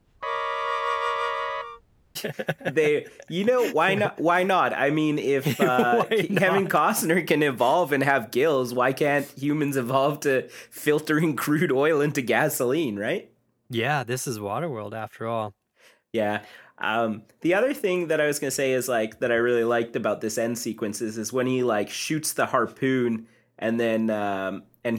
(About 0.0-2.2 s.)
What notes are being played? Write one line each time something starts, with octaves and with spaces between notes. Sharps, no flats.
A#4 C#5 D#5 B5 C#6 D6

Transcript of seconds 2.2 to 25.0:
they, you know, why not? Why not? I mean, if uh, Kevin? Costner can evolve and have gills, why can't humans evolve to filtering crude oil into gasoline? Right? Yeah, this is Waterworld after all. Yeah. Um, the other thing that I was gonna say is like that I really liked about this end sequences is when he like shoots the harpoon and then um, and